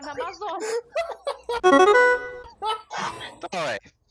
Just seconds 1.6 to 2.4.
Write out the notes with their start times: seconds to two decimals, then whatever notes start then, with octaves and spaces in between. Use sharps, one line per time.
1.64 F#4
1.71 C#4
1.78 F#4
1.86 G#4
1.93 B4